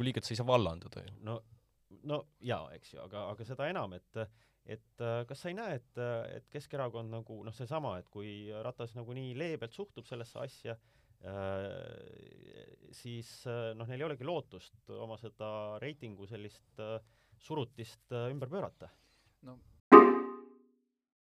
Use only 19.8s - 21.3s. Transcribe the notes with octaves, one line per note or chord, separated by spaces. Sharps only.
B3 C#4 F4 G4 G#4